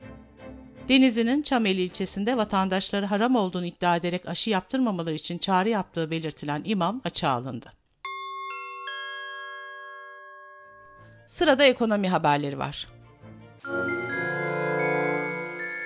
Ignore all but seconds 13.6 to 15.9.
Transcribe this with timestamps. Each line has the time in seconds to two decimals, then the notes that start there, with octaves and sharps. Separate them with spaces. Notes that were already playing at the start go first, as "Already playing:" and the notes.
13.65 F#2 A#2 C#4 F6
13.88 B2 C7
14.09 D3 F3 B4 G#6 C7
14.79 C#7
15.59 A6